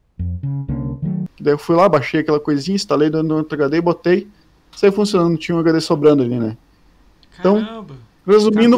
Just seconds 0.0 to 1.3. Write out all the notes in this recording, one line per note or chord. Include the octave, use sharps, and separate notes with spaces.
F2
C#3
C2 D3 A#3 C#4
D#3 F#3 G#3 A3